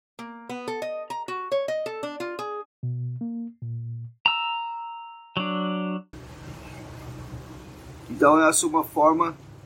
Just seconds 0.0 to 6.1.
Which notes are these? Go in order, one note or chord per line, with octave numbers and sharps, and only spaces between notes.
A#3
B3
A4
D#5
A#5
F#4
C#5
D#5
A4
D4
F4
G#4
B2
A#3
A#2
A#5 E6
F#3 D4